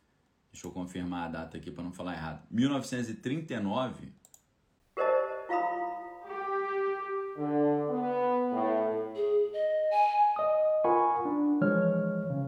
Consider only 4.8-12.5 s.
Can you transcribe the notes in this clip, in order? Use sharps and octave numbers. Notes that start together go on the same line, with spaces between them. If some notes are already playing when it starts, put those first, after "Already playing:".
G4 A#4 C5 D5 D#5 A5
E4 F4 F5 A#5 B5 D#6
G4
D3
B3
A2
G#4
D#5
G#5
D#5 D#6
F4 A#4 F#5 G#5 B5 C#6
D4
E3 F3 G#3 C#5 F6
C#3